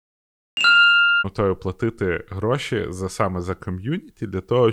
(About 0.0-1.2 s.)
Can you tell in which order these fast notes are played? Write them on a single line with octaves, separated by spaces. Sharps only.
F7 E7 F6